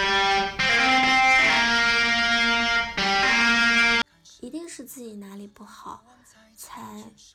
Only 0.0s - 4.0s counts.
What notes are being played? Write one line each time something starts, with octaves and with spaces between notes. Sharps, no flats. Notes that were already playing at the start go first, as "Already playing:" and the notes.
Already playing: G3
C4
A#3
C4
C4
C4
A3
A#3
G3
C4
A#3